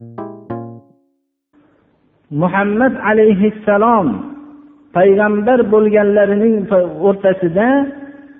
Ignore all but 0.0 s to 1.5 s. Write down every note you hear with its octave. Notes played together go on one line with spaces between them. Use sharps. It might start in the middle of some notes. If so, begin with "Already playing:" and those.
Already playing: A#2
G#3 E4 G4
A#2 C#4 F4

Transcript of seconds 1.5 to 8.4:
muhammad alayhissalom payg'ambar bo'lganlarining o'rtasida